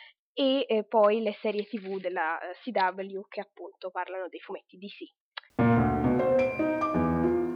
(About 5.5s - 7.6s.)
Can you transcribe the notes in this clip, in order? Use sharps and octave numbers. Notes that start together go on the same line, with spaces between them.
A#2
D2
B2
C5
D7
D#4
D6
E2
F4